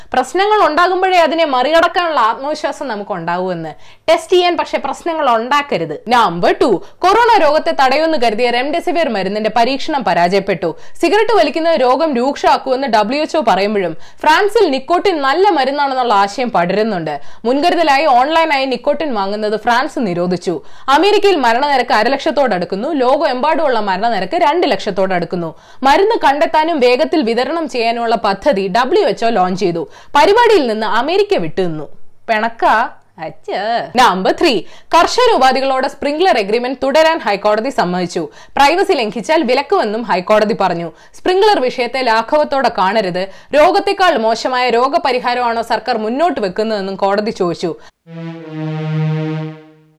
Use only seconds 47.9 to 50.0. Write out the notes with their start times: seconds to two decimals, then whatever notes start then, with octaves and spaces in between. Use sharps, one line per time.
48.05 E3
48.36 D#3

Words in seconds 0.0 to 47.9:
പ്രശ്നങ്ങൾ ഉണ്ടാകുമ്പോഴേ അതിനെ മറികടക്കാനുള്ള ആത്മവിശ്വാസം നമുക്ക് ടെസ്റ്റ് ചെയ്യാൻ പക്ഷെ പ്രശ്നങ്ങൾ ഉണ്ടാക്കരുത്. നമ്പർ ടു കൊറോണ രോഗത്തെ തടയുമെന്ന് കരുതിയ റെംഡെസിവിർ മരുന്നിന്റെ പരീക്ഷണം പരാജയപ്പെട്ടു. സിഗരറ്റ് വലിക്കുന്നത് രോഗം രൂക്ഷമാക്കുമെന്ന് ഡബ്ല്യു എച്ച്ഒ പറയുമ്പോഴും ഫ്രാൻസിൽ നിക്കോട്ടിൻ നല്ല മരുന്നാണെന്നുള്ള ആശയം പടരുന്നുണ്ട്. മുൻകരുതലായി ഓൺലൈനായി നിക്കോട്ടിൻ വാങ്ങുന്നത് ഫ്രാൻസ് നിരോധിച്ചു. അമേരിക്കയിൽ മരണനിരക്ക് അരലക്ഷത്തോടടുക്കുന്നു ലോകമെമ്പാടുമുള്ള മരണനിരക്ക് രണ്ട് ലക്ഷത്തോടടുക്കുന്നു മരുന്ന് കണ്ടെത്താനും വേഗത്തിൽ വിതരണം ചെയ്യാനുമുള്ള പദ്ധതി ഡബ്ല്യു എച്ച്ഒ ലോഞ്ച് ചെയ്തു. പരിപാടിയിൽ നിന്ന് അമേരിക്ക വിട്ടുനിന്നു. പിണക്ക. നമ്പർ ത്രീ കർഷക ഉപാധികളോട് സ്പ്രിംഗ്ലർ എഗ്രിമെന്റ് തുടരാൻ ഹൈക്കോടതി സമ്മതിച്ചു. പ്രൈവസി ലംഘിച്ചാൽ വിലക്കുമെന്നും ഹൈക്കോടതി പറഞ്ഞു. സ്പ്രിംഗ്ലർ വിഷയത്തെ ലാഘവത്തോടെ കാണരുത്. രോഗത്തെക്കാൾ മോശമായ രോഗപരിഹാരമാണോ സർക്കാർ മുന്നോട്ട് വെക്കുന്നതെന്നും കോടതി ചോദിച്ചു.